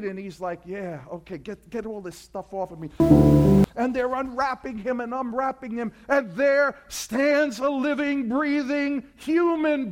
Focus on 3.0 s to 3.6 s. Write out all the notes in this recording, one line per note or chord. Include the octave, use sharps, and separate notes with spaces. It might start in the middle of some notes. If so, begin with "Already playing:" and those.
Already playing: D2 E4
D2
G3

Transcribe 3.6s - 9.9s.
And they're unwrapping him and unwrapping him. And there stands a living, breathing human